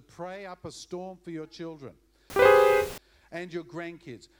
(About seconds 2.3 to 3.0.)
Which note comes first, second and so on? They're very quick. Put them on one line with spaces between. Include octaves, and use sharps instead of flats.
G4 B4 C5 G#4